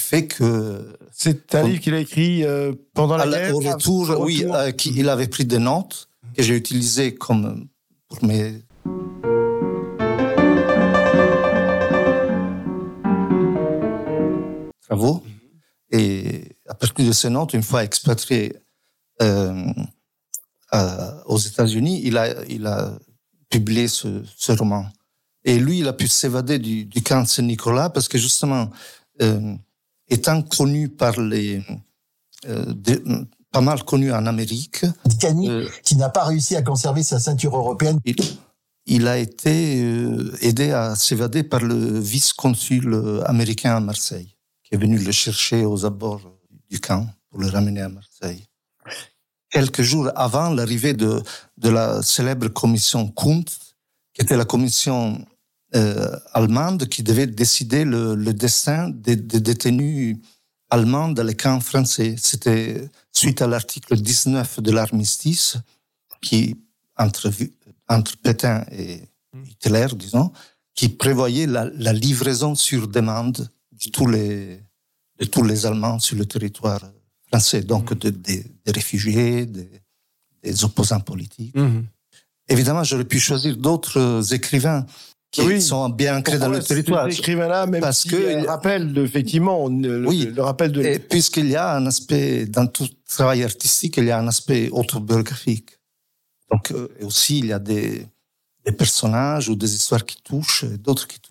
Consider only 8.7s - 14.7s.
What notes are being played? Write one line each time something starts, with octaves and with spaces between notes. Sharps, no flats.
F#3
A#2 A#3 A#4
F#3
A#2 A3 A4
C4 C5
F#3 D4 D5
C5
D5
F#2
C5
D5
C5
F#3
D5
C5
D5
F#2 C5
D5
C5
F#3 D5
C4 C5
F#2
F#3
F#2 G3 G4
F#3 F#4
F#3
D#3 D#4
A2 A3
D#3 D#4
F#3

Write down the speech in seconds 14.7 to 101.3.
travaux. Et à partir de ces notes, une fois expatrié euh, à- aux États-Unis, il a, il a publié ce, ce roman. Et lui, il a pu s'évader du, du camp Saint-Nicolas parce que justement, euh, étant connu par les, euh, des- pas mal connu en Amérique, Cani, euh, qui n'a pas réussi à conserver sa ceinture européenne. il, il a été euh, aidé à s'évader par le vice-consul euh, américain à Marseille, est venu le chercher aux abords du camp pour le ramener à Marseille. Quelques jours avant l'arrivée de, de la célèbre commission Kuntz, qui était la commission euh, allemande qui devait décider le, le destin des, détenus allemands dans les camps français. C'était suite à l'article 19 de l'armistice qui, entre, entre Pétain et Hitler, disons, qui prévoyait la livraison sur demande de tous les, de tous les Allemands sur le territoire français, donc de- de- des réfugiés, des, des opposants politiques. Mhm. Évidemment, j'aurais pu choisir d'autres écrivains qui Oui. sont bien ancrés dans le territoire. Écrivain-là, même Parce si que- il rappelle effectivement, le, Oui. le rappel de Et puisqu'il y a un aspect, dans tout travail artistique, il y a un aspect autobiographique. Donc, euh, aussi, il y a des, des personnages ou des histoires qui touchent, d'autres qui